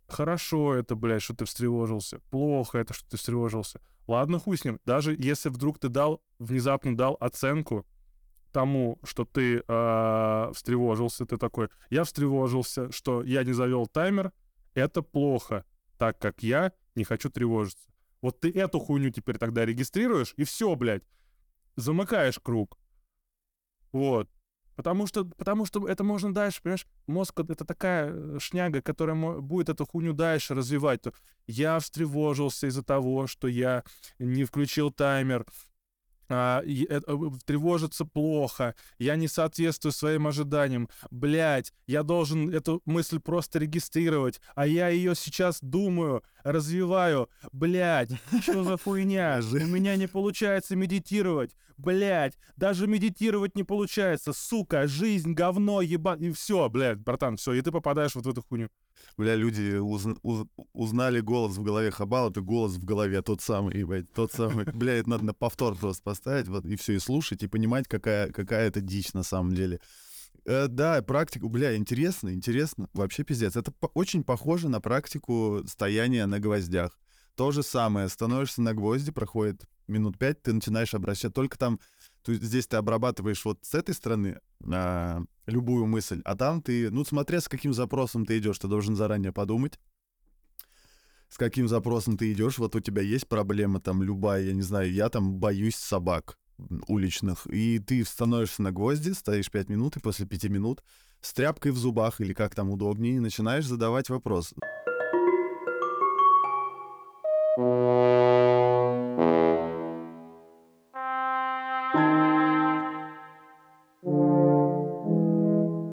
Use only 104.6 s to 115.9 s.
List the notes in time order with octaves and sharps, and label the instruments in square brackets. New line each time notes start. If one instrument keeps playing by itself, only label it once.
[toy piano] D#5
B4
D#5
F4
F#4
B4
D6
G4
C#6
G#5
[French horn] D#5
B2
E2
[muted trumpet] C4
[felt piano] D#3 A5 G#6
[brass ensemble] D3 F3
E3 G#3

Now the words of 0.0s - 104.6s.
Хорошо это, блядь, что ты встревожился. Плохо это, что ты встревожился. Ладно, хуй с ним. Даже если вдруг ты дал, внезапно дал оценку тому, что ты э, встревожился, ты такой, я встревожился, что я не завел таймер, это плохо, так как я не хочу тревожиться. Вот ты эту хуйню теперь тогда регистрируешь, и все, блядь, замыкаешь круг. Вот. Потому что, потому что это можно дальше, понимаешь, мозг— это такая э, шняга, которая будет эту хуйню дальше развивать. Я встревожился из-за того, что я не включил таймер, а, и, э, тревожиться плохо, я не соответствую своим ожиданиям. Блять, я должен эту мысль просто регистрировать, а я ее сейчас думаю, развиваю. Блять, что за хуйня? У меня не получается медитировать. Блять, даже медитировать не получается. Сука, жизнь, говно, ебать. И все, блядь, братан, все, и ты попадаешь вот в эту хуйню. Бля, люди уз, уз, узнали голос в голове Хабал, это голос в голове тот самый, ебать, тот самый. Бля, это надо на повтор просто поставить, вот, и все, и слушать, и понимать, какая, какая это дичь на самом деле. Э, да, практику, бля, интересно, интересно, вообще пиздец. Это по- очень похоже на практику стояния на гвоздях. То же самое, становишься на гвозди, проходит минут пять, ты начинаешь обращать, только там, то есть здесь ты обрабатываешь вот с этой стороны, а, любую мысль, а там ты, ну, смотря с каким запросом ты идешь, ты должен заранее подумать, с каким запросом ты идешь, вот у тебя есть проблема там любая, я не знаю, я там боюсь собак уличных, и ты становишься на гвозди, стоишь пять минут, и после пяти минут с тряпкой в зубах или как там удобнее, начинаешь задавать вопрос.